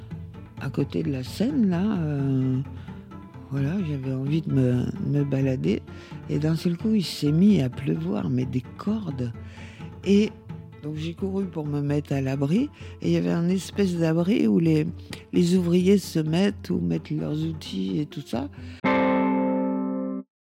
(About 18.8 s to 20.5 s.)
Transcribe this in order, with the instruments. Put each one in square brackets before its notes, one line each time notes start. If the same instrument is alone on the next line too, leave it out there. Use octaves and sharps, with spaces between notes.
[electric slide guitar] G3 C4 A4 C5 D5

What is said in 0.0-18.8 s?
à côté de la scène, là. euh, voilà, j'avais envie de me, me balader. Et d'un seul coup, il s'est mis à pleuvoir, mais des cordes. Et donc j'ai couru pour me mettre à l'abri. Et il y avait un espèce d'abri où les, les ouvriers se mettent ou mettent leurs outils et tout ça